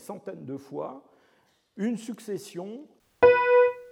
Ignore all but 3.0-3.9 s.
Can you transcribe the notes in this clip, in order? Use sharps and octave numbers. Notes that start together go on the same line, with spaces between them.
B4